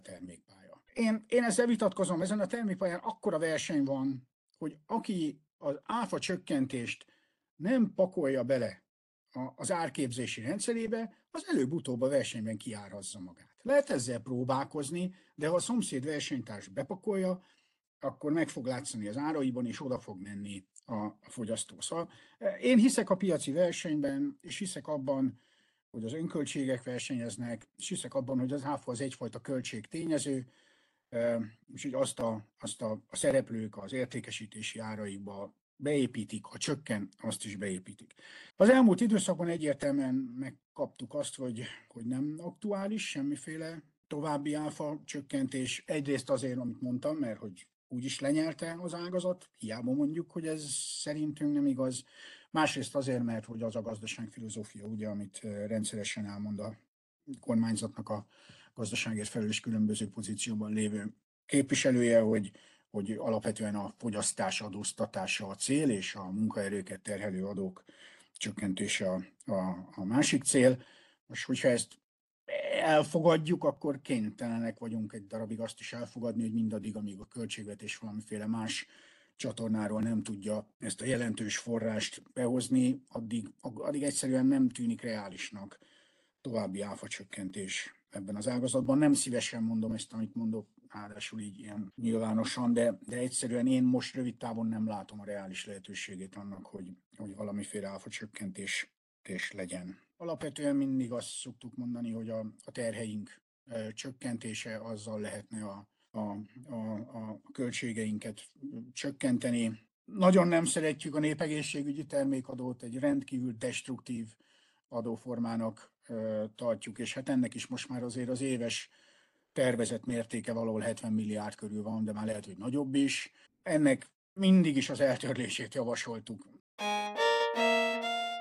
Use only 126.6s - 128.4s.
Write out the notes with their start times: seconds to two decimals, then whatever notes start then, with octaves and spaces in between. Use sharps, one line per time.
126.79 G#3 G#5
127.16 A#4 D5
127.54 A#3 E5
128.02 F5